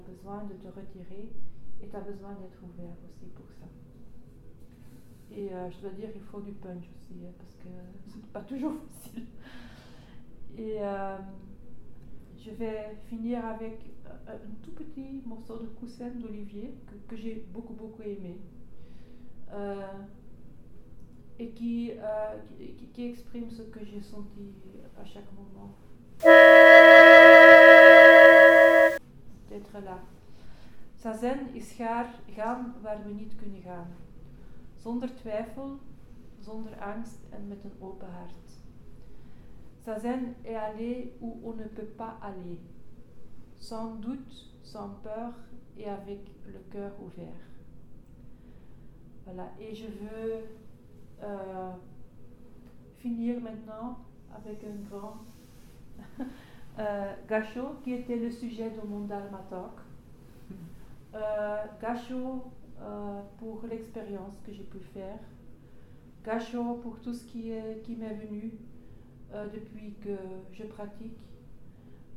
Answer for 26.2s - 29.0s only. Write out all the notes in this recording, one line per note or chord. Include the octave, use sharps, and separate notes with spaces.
E4 C#5 D#5 E5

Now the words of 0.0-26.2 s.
as besoin de te retirer et tu as besoin d'être ouvert aussi pour ça. Et euh, je dois dire, il faut du punch aussi, hein, parce que c'est pas toujours facile. Et euh, je vais finir avec un, un, tout petit morceau de coussin d'Olivier que, j'ai beaucoup beaucoup aimé. Euh, et qui, euh, qui, exprime ce que j'ai senti à chaque moment